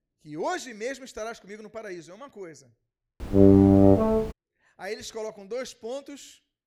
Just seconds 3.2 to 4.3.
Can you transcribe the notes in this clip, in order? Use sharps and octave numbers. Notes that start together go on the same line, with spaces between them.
G2
A3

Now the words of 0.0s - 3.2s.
que hoje mesmo estarás comigo no paraíso. É uma coisa.